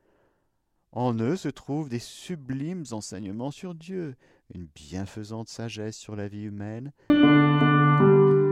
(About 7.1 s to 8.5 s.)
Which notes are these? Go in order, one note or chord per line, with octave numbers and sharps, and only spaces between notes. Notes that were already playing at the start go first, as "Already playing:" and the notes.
Already playing: D4
D3
D3
G3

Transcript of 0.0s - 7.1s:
En eux se trouvent des sublimes enseignements sur Dieu, une bienfaisante sagesse sur la vie humaine,